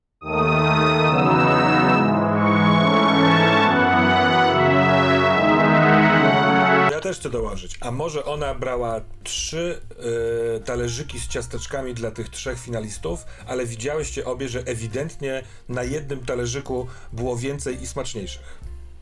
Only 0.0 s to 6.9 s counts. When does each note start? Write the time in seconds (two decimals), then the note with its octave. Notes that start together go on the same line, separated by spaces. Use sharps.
0.21 D#2 D#3 A3 D#6
1.06 E2 C#3 F#3 B3 D#4 E6
1.91 G#2 E3 G#3
2.33 C#6
2.76 G#2 E3 A3 C#4 C#6
3.18 A5
3.61 F#2 E3 B3 F#5
4.03 F#5
4.46 F#2 C#3 F#3 E5
5.31 E2 D#3 G#3 D#4
5.73 F#5
6.16 C#3 F#3 A3 C#4
6.58 E5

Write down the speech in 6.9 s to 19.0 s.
ja też chcę dołożyć. A może ona brała trzy e, talerzyki z ciasteczkami dla tych trzech finalistów, ale widziałyście obie, że ewidentnie na jednym talerzyku było więcej i smaczniejszych.